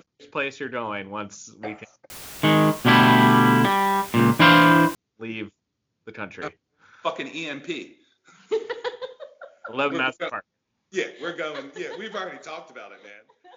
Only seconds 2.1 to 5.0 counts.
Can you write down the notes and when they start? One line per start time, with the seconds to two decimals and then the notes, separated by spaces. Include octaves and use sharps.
2.43 D#3 G#3
2.85 B2 D3 G3 A3 E4
3.65 G3
4.14 C#2 A#2
4.39 E3 D4 E4 B4 C5 F5